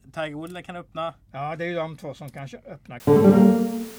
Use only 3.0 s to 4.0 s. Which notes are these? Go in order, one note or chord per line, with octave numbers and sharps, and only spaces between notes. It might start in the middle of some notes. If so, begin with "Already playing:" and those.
D3
A3
G3
A#3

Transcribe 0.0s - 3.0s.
Tiger Woods kan öppna. Ja, det är ju de två som kan öppna.